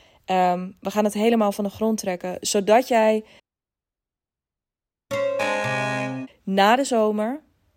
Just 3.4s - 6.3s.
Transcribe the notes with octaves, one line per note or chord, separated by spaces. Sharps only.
C#4 C5
G#3 C4 D4
C3